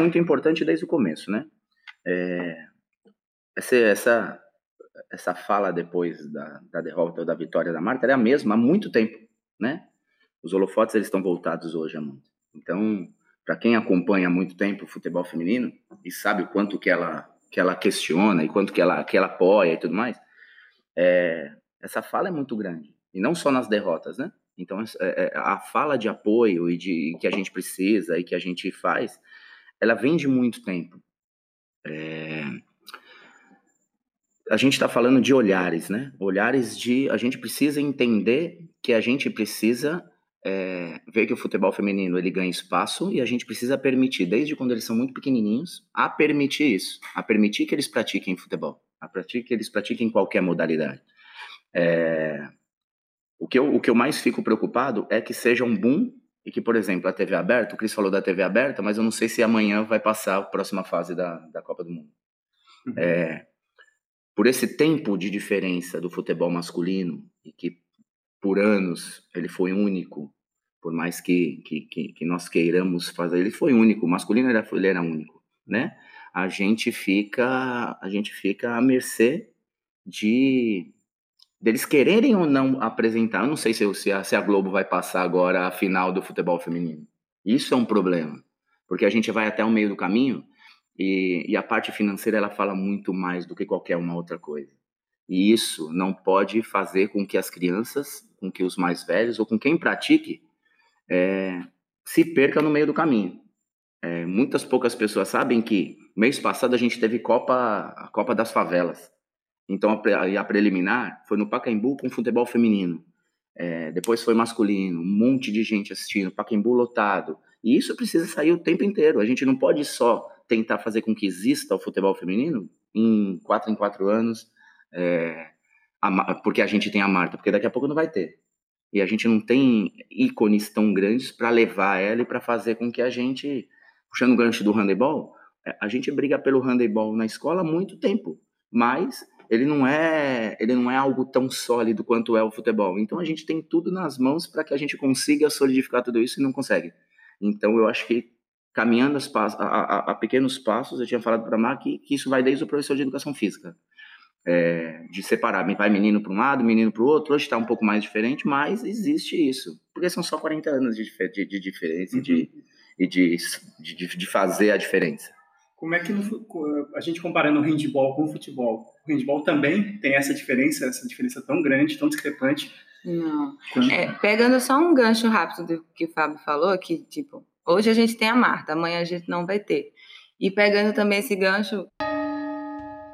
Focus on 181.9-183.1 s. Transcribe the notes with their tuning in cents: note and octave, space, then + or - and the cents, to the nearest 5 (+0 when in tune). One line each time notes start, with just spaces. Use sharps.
D4 +0 D#5 +0 G#5 +35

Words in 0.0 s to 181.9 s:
muito importante desde o começo, né? É, essa, essa, essa fala depois da, da derrota ou da vitória da Marta é a mesma há muito tempo, né? Os holofotes eles estão voltados hoje há muito. Então, para quem acompanha há muito tempo o futebol feminino e sabe o quanto que ela que ela questiona e quanto que ela que ela apoia e tudo mais, é, essa fala é muito grande e não só nas derrotas, né? Então, é, é, a fala de apoio e de que a gente precisa e que a gente faz, ela vem de muito tempo. É... A gente está falando de olhares, né? Olhares de. A gente precisa entender que a gente precisa é, ver que o futebol feminino ele ganha espaço e a gente precisa permitir, desde quando eles são muito pequenininhos, a permitir isso, a permitir que eles pratiquem futebol, a permitir que eles pratiquem qualquer modalidade. É, o, que eu, o que eu mais fico preocupado é que seja um boom e que, por exemplo, a TV aberta, o Cris falou da TV aberta, mas eu não sei se amanhã vai passar a próxima fase da, da Copa do Mundo. Uhum. É, por esse tempo de diferença do futebol masculino, e que por anos ele foi único, por mais que, que, que, que nós queiramos fazer, ele foi único, o masculino era, ele era único, né? A gente fica, a gente fica à mercê de deles quererem ou não apresentar. Eu não sei se, se, a, se a Globo vai passar agora a final do futebol feminino. Isso é um problema, porque a gente vai até o meio do caminho e, e a parte financeira ela fala muito mais do que qualquer uma outra coisa. E isso não pode fazer com que as crianças, com que os mais velhos ou com quem pratique é, se perca no meio do caminho. É, muitas poucas pessoas sabem que mês passado a gente teve Copa, a Copa das Favelas. Então a, a preliminar foi no Pacaembu com futebol feminino. É, depois foi masculino, um monte de gente assistindo, Pacaembu lotado. E isso precisa sair o tempo inteiro. A gente não pode só tentar fazer com que exista o futebol feminino em quatro em quatro anos, é, a, porque a gente tem a Marta, porque daqui a pouco não vai ter. E a gente não tem ícones tão grandes para levar ela e para fazer com que a gente, puxando o gancho do handebol, é, a gente briga pelo handebol na escola há muito tempo, mas ele não é ele não é algo tão sólido quanto é o futebol. Então a gente tem tudo nas mãos para que a gente consiga solidificar tudo isso e não consegue. Então eu acho que caminhando a, a, a pequenos passos, eu tinha falado para a Mar que, que, isso vai desde o professor de educação física. É, de separar, vai menino para um lado, menino para o outro, hoje está um pouco mais diferente, mas existe isso, porque são só 40 anos de, de, de diferença uhum. de, e de, de, de fazer a diferença. Como é que no, a gente comparando o handball com o futebol, o handball também tem essa diferença, essa diferença tão grande, tão discrepante? Não. É, pegando só um gancho rápido do que o Fábio falou, que tipo, hoje a gente tem a Marta, amanhã a gente não vai ter. E pegando também esse gancho